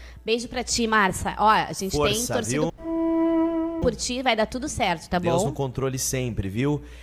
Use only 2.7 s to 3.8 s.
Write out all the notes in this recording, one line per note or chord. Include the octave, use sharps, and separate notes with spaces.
E4